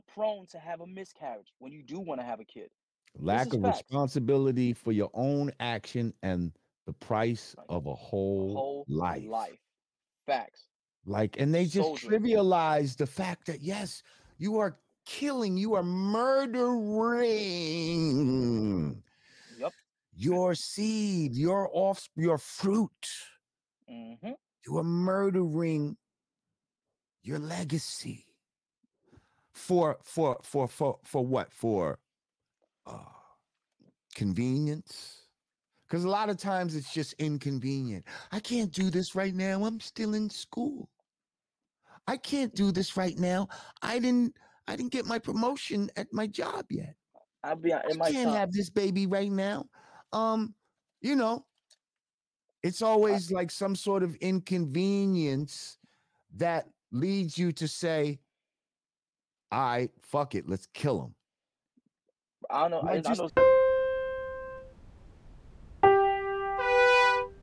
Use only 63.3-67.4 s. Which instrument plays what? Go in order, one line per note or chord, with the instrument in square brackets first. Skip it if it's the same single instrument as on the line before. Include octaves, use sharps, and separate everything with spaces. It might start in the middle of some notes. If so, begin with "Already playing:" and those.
[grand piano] C5
[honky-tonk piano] G4
[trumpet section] B4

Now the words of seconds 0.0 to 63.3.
prone to have a miscarriage when you do want to have a kid. Lack of facts. responsibility for your own action and the price of a whole, Whole life. life. Facts. Like, and they just Soldier. trivialize the fact that yes, you are killing, you are murdering Yep. your seed, your off, your fruit. Mm-hmm. You are murdering your legacy for for for for for what? For uh convenience. Because a lot of times it's just inconvenient. I can't do this right now. I'm still in school. I can't do this right now. I didn't I didn't get my promotion at my job yet. I'll be. I can't have this baby right now. Um, you know, it's always like some sort of inconvenience that leads you to say, I fuck it, let's kill him. I don't know. I, I know just it's